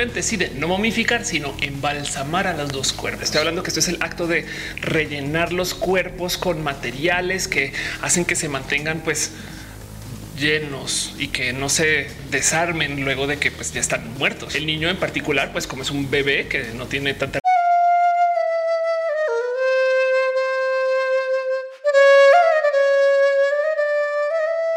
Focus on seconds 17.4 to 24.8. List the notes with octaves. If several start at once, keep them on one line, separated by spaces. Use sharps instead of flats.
F#5
F5
E5
D5
D#5
A#4
B4
C5
C5
D5
C#5
F5
E5
D#5
D5
C#5
D5
D#5
D5
E5
D#5
E5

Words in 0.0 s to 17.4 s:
Lent decide no momificar, sino embalsamar a las dos cuerpos. Estoy hablando que esto es el acto de rellenar los cuerpos con materiales que hacen que se mantengan pues llenos y que no se desarmen luego de que pues ya están muertos. El niño en particular, pues como es un bebé que no tiene tanta